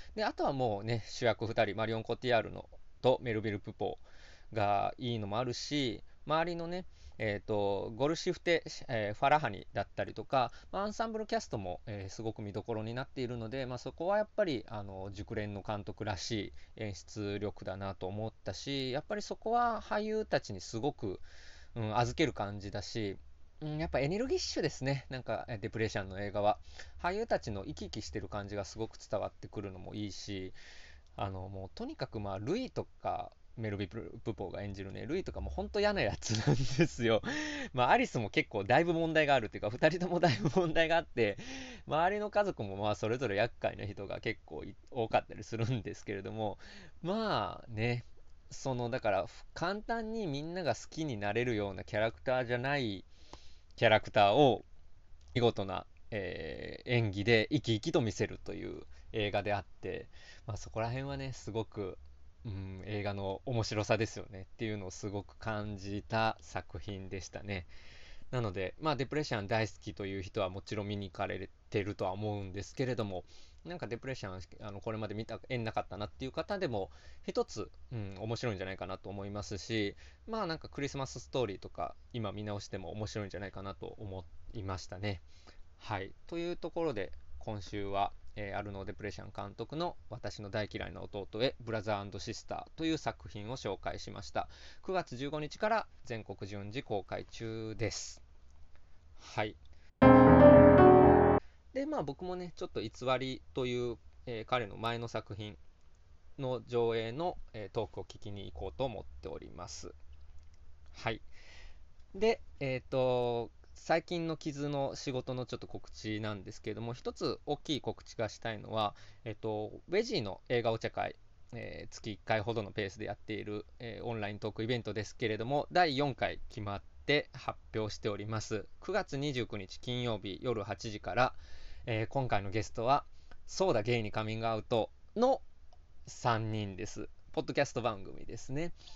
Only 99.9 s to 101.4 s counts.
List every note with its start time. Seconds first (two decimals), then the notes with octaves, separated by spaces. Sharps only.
100.02 E1 C4
100.27 E2
100.40 D4
100.53 E1
100.78 E1 F#4
101.03 E1